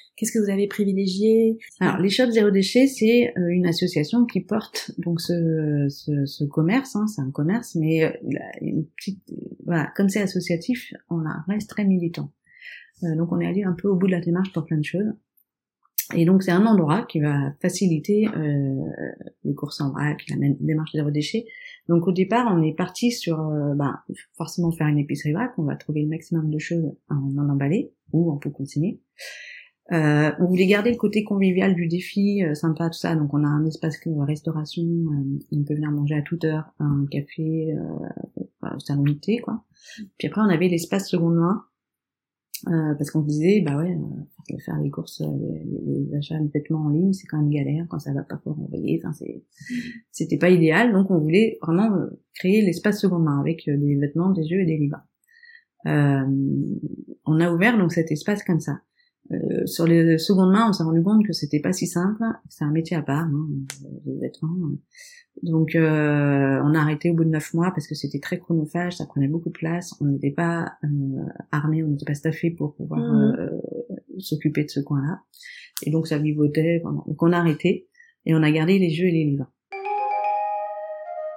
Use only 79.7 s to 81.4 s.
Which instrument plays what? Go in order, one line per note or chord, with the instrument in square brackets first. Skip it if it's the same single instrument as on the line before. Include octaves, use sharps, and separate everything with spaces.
[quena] G4 [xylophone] G5
[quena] G#4 [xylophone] G#5
[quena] C5 [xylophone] G#5
[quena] D#5 [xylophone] G5
[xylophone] G#5
[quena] F5
D#5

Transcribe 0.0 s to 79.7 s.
Qu'est-ce que vous avez privilégié? Alors, les shops zéro déchet, c'est euh, une association qui porte donc ce, ce, ce commerce. Hein, c'est un commerce, mais une petite, voilà, comme c'est associatif, on reste très militant. Euh, donc on est allé un peu au bout de la démarche pour plein de choses. Et donc c'est un endroit qui va faciliter euh, les courses en vrac, la démarche zéro déchet. Donc au départ, on est parti sur euh, ben, forcément faire une épicerie vrac, on va trouver le maximum de choses en, en emballer ou en peut consigner. Euh, on voulait garder le côté convivial du défi, euh, sympa, tout ça. Donc on a un espace restauration, on peut venir manger à toute heure, un café, euh, salon quoi. Puis après on avait l'espace seconde main, euh, parce qu'on disait bah ouais euh, faire les courses euh, les, achats de vêtements en ligne c'est quand même galère quand ça va pas pour envoyer. Enfin c'était pas idéal. Donc on voulait vraiment créer l'espace seconde main avec des vêtements des jeux et des livres. On a ouvert donc cet espace comme ça sur les secondes mains, on s'est rendu compte que c'était pas si simple. C'est un métier à part, hein, les vêtements. Donc, euh, on a arrêté au bout de neuf mois parce que c'était très chronophage, ça prenait beaucoup de place. On n'était pas euh, armé, on n'était pas staffé pour pouvoir mmh. euh, s'occuper de ce coin-là. Et donc, ça vivotait. Donc, on a arrêté et on a gardé les jeux et les livres